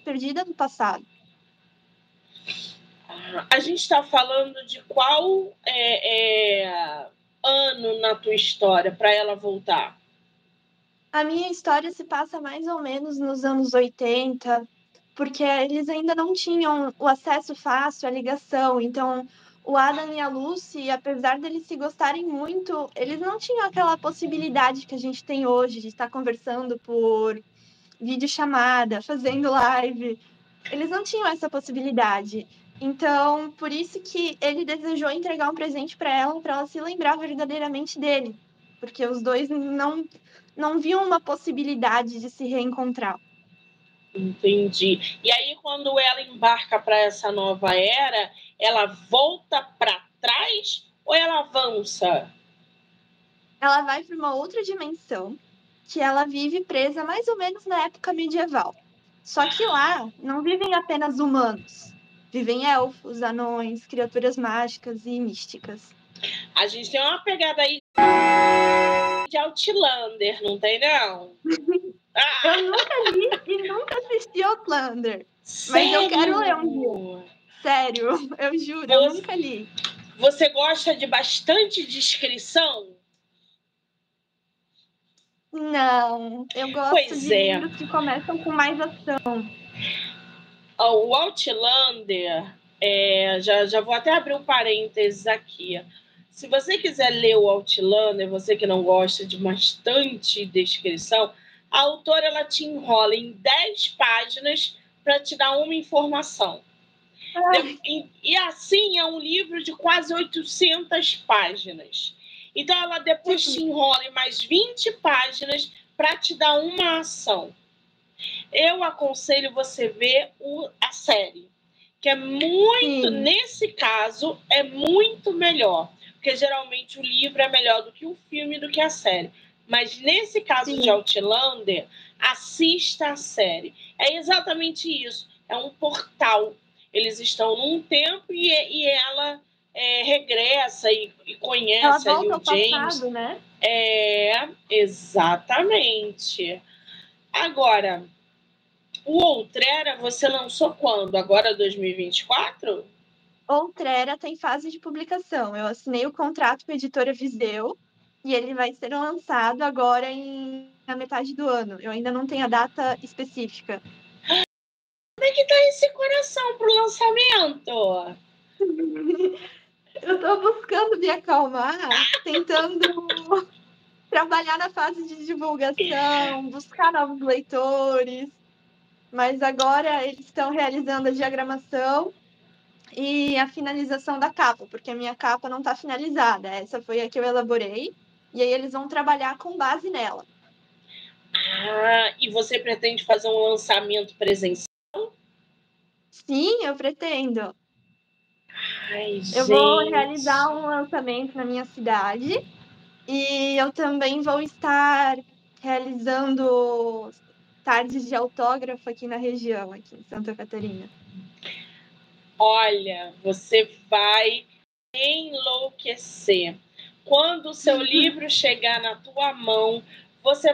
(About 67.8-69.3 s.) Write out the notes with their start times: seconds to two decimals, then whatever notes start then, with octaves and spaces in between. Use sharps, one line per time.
67.98 F#3 E4 F#4 G#5 B5 E6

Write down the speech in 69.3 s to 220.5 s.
de Outlander, não tem não? ah! Eu nunca li e nunca assisti Outlander. Sério? Mas eu quero ler um dia. Sério, eu juro, Você... eu nunca li. Você gosta de bastante descrição? Não, eu gosto pois de é. livros que começam com mais ação. O Outlander, é, já, já vou até abrir um parênteses aqui. Se você quiser ler o Outlander, você que não gosta de bastante descrição, a autora ela te enrola em 10 páginas para te dar uma informação. E, e, assim é um livro de quase 800 páginas. Então ela depois te enrola em mais 20 páginas para te dar uma ação. Eu aconselho você ver o, a série, que é muito, Sim. nesse caso, é muito melhor. Porque geralmente o livro é melhor do que o filme, do que a série. Mas nesse caso Sim. de Outlander, assista a série. É exatamente isso. É um portal eles estão num tempo e, e ela é, regressa e, e conhece ela ali o James. Passado, né? É, exatamente. Agora, o Outrera você lançou quando? Agora 2024? Outrera tem fase de publicação. Eu assinei o contrato com a editora Viseu e ele vai ser lançado agora em, na metade do ano. Eu ainda não tenho a data específica. Como é que tá esse coração pro lançamento? Eu tô buscando me acalmar, tentando trabalhar na fase de divulgação, buscar novos leitores. Mas agora eles estão realizando a diagramação e a finalização da capa, porque a minha capa não está finalizada. Essa foi a que eu elaborei. E aí eles vão trabalhar com base nela. Ah, e você pretende fazer um lançamento presencial? Sim, eu pretendo. Ai, eu vou realizar um lançamento na minha cidade e eu também vou estar realizando tardes de autógrafo aqui na região, aqui em Santa Catarina. Olha, você vai enlouquecer. Quando o seu livro chegar na tua mão, você